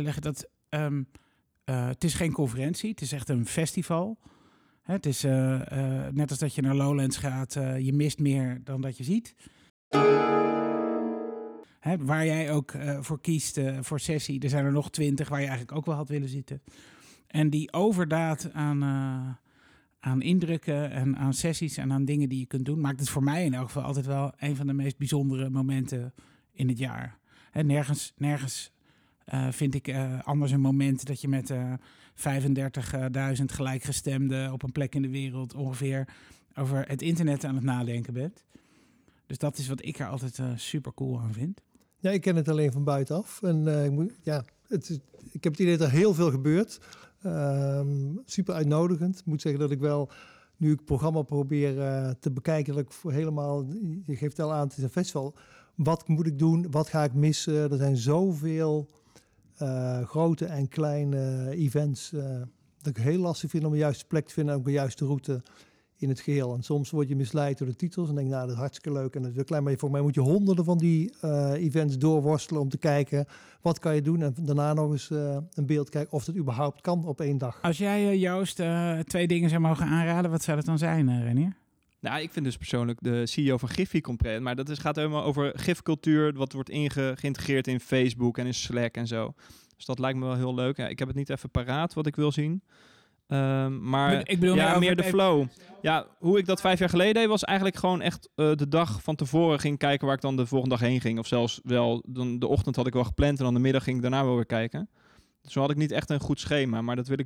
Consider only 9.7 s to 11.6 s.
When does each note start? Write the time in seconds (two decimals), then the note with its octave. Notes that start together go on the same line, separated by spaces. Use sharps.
9.93 D3 A#3 D#4 E4 G#4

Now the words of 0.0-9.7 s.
leggen dat ehm, eh, het is geen conferentie, het is echt een festival. Het is eh, eh, net als dat je naar Lowlands gaat, eh, je mist meer dan dat je ziet.